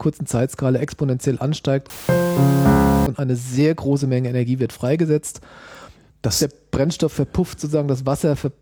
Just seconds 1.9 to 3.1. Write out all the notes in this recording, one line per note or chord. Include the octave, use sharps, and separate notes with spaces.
F3 C5
C#3
C#2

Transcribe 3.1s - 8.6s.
und eine sehr große Menge Energie wird freigesetzt. Das, Der Brennstoff verpufft sozusagen, das Wasser ver,